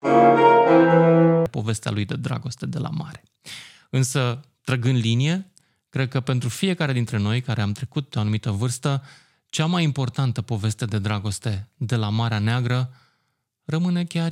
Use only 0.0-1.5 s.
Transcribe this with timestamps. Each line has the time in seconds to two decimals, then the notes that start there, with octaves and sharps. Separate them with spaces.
0.04 C#3 F3 A#3 C#4 D#4 E4
0.36 A#4
0.65 E3 C4
0.89 E3